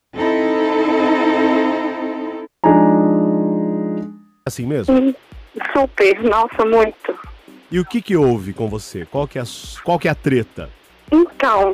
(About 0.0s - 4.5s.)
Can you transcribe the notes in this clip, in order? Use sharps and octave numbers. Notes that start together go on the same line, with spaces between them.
C4 D#4 E4 A4
F3 G#3 D4 D#4 G#5 A#5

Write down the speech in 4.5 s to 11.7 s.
assim mesmo? Hum, Super, nossa, muito. E o que que houve com você? Qual que é a, qual que é a treta? Então,